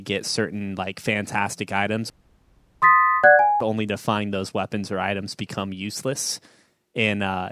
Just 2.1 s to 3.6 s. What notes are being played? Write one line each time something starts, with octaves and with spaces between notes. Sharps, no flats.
C6 D#6 A6 B6
D5 F#5 F#6 G#6
G#5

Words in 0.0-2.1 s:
get certain like fantastic items,